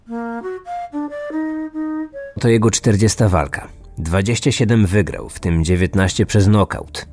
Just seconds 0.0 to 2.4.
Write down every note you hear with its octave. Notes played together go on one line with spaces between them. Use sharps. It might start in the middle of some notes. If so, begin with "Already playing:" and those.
A#3
F#4
F5
D4
D5
D#4
D#4
C#5